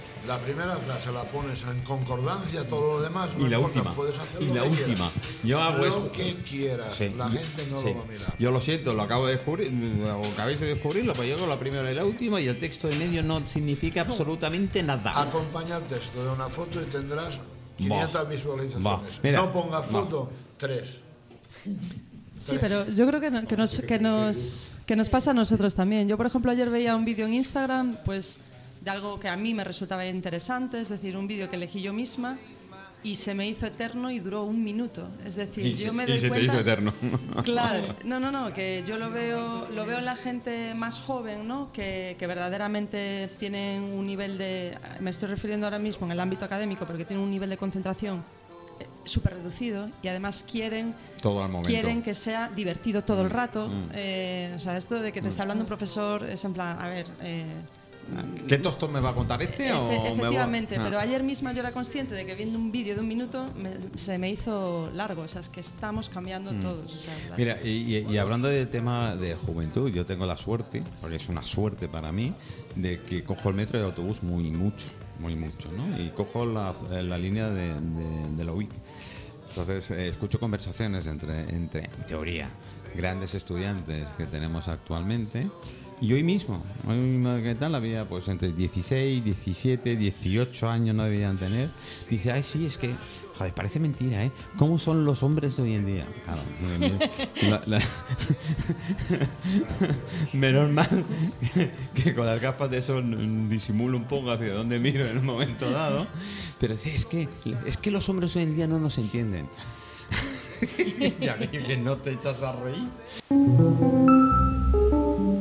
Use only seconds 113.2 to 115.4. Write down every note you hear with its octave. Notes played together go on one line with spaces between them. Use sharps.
C#4
B2
E3
C4
E6
B1
C2
G#4
D4
G3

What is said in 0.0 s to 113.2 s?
La primera frase la pones en concordancia, todo lo demás. no Y la importa, última. Puedes hacer Y lo la última. quieras. Yo hago lo eso. que quieras. Sí, La gente no sí. lo va a mirar. Yo lo siento, lo acabo de descubrir, o acabáis de descubrirlo, pero yo con la primera y la última y el texto de medio no significa absolutamente nada. Acompaña el texto de una foto y tendrás 500 visualizaciones. Bah. Mira, no pongas bah. foto, tres. Sí, pero yo creo que, no- que nos, que, nos, que nos pasa a nosotros también. Yo, por ejemplo, ayer veía un vídeo en Instagram, pues de algo que a mí me resultaba interesante, es decir, un vídeo que elegí yo misma y se me hizo eterno y duró un minuto. Es decir, Y yo me y doy se te cuenta, hizo eterno. Claro, no, no, no, que yo lo veo, lo veo en la gente más joven, ¿no? Que, que verdaderamente tienen un nivel de, me estoy refiriendo ahora mismo en el ámbito académico, pero que tienen un nivel de concentración eh, súper reducido y además quieren Todo al momento. quieren que sea divertido todo el rato. Mm. Eh, o sea, esto de que te está hablando un profesor es en plan, a ver. eh, ¿Qué tosto me va a contar este o efe- me va- efectivamente, Ah. pero ayer misma yo era consciente de que viendo un vídeo de un minuto me- se me hizo largo. O sea, es que estamos cambiando Mm. todos. o sea, Mira, y, y- y hablando del tema de juventud, yo tengo la suerte, porque es una suerte para mí, de que cojo el metro y el autobús muy mucho, muy mucho, ¿no? Y cojo la, la línea de, de- de la UI. Entonces, eh, escucho conversaciones entre, entre, en teoría, grandes estudiantes que tenemos actualmente. Y hoy mismo, hoy mismo, ¿qué tal? Había pues entre 16, 17, 18 años no debían tener. Dice, ay, sí, es que, joder, parece mentira, ¿eh? ¿Cómo son los hombres de hoy en día? Claro. La- la- Menos mal que, que con las gafas de eso disimulo un poco hacia dónde miro en un momento dado. Pero dice, es que, es que los hombres hoy en día no nos entienden. ya que no te echas a reír.